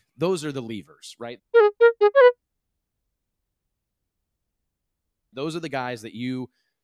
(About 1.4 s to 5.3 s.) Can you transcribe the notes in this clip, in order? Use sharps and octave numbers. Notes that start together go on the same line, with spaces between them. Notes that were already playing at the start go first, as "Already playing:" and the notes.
A#4
G#4
A#4
G#4
C#5
B4